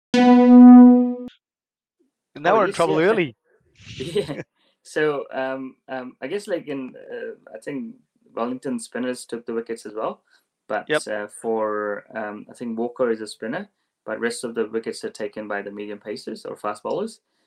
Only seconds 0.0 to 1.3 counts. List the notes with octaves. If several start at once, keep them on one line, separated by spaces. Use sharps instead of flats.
B3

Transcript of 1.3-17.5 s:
And they Oh, were in trouble yeah. early. yeah. So um, um, I guess like in uh, I think Wellington spinners took the wickets as well, but Yep. uh, for um, I think Walker is a spinner, but rest of the wickets are taken by the medium pacers or fast bowlers.